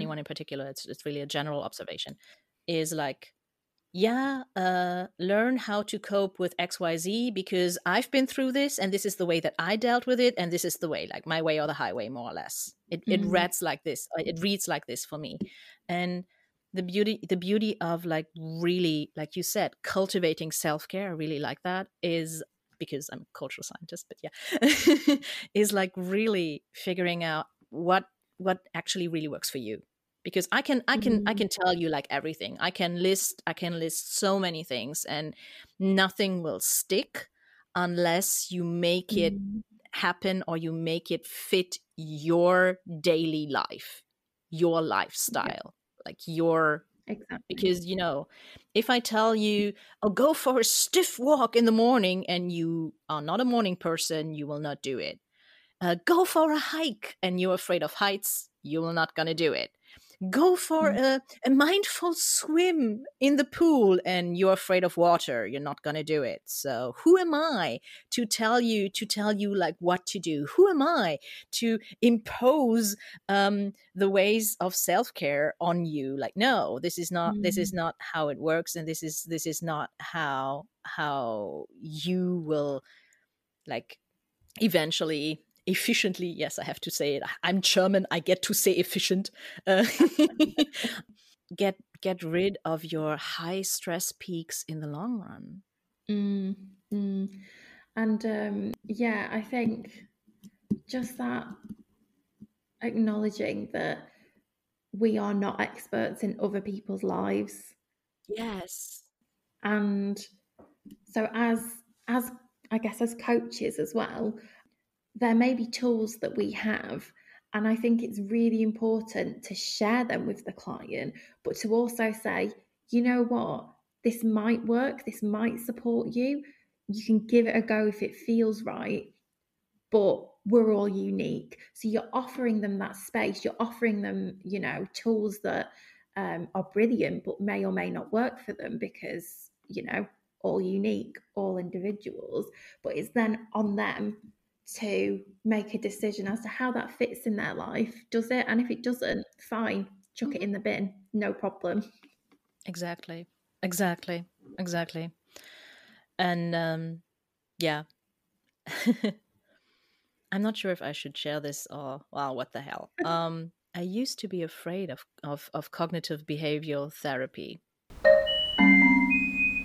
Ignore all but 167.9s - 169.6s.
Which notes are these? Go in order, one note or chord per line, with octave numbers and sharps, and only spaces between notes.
C#5 D#5 A#6
F#7
G3 A#3 C#4 C7
C4
D#7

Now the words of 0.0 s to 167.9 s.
anyone in particular. It's it's really a general observation. Is like, yeah, uh, learn how to cope with X Y Z because I've been through this, and this is the way that I dealt with it, and this is the way, like my way or the highway, more or less. It it Mhm. reads like this. uh, It reads like this for me, and the beauty the beauty of like really like you said cultivating self-care I really like that is because i'm a cultural scientist but yeah is like really figuring out what what actually really works for you because i can i can i can tell you like everything. I can list i can list so many things and nothing will stick unless you make it happen or you make it fit your daily life your lifestyle like your Exactly. because you know if i tell you oh go for a stiff walk in the morning and you are not a morning person you will not do it. Uh, go for a hike and you're afraid of heights you will not gonna do it go for a, a mindful swim in the pool and you're afraid of water. You're not gonna do it. So who am i to tell you to tell you like what to do? Who am i to impose um, the ways of self-care on you? Like no this is not this is not how it works and this is this is not how how you will like eventually efficiently. Yes i have to say it. I'm german. I get to say efficient. Uh, get get rid of your high stress peaks in the long run. Mm, mm. And um, yeah, I think just that acknowledging that we are not experts in other people's lives. yes. And so as as I guess as coaches as well, there may be tools that we have and I think it's really important to share them with the client, but to also say, you know what, this might work, this might support you. You can give it a go if it feels right, but we're all unique. So you're offering them that space, you're offering them, you know, tools that um, are brilliant, but may or may not work for them because, you know, all unique, all individuals. But it's then on them to make a decision as to how that fits in their life. Does it? And if it doesn't, fine, chuck it in the bin, no problem. Exactly. Exactly. Exactly. And um yeah. I'm not sure if I should share this or well, what the hell. Um I used to be afraid of of, of cognitive behavioral therapy.